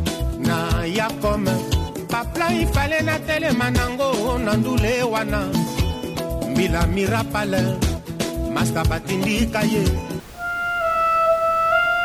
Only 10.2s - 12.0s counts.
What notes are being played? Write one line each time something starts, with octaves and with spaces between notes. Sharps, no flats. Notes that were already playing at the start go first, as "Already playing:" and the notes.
F5
E5
E5
F5